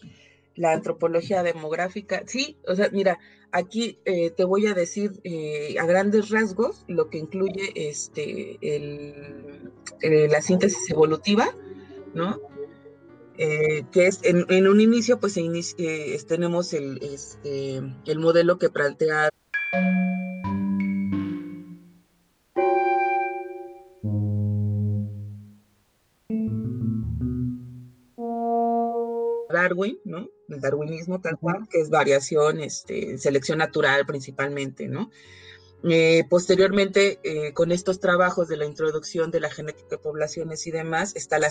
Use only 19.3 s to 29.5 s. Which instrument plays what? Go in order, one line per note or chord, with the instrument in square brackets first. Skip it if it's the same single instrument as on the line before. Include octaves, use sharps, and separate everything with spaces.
[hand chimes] G#6 D7
[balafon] F#3 C#5 F5
[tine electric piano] G2 G3 [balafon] B5
[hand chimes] C#7
[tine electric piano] F3 [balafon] D4
[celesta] F4 F#4 C#5 [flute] G5
[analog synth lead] G#2
[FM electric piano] A3
A2
B2
A2
D#2
B2
[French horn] A#3
A#4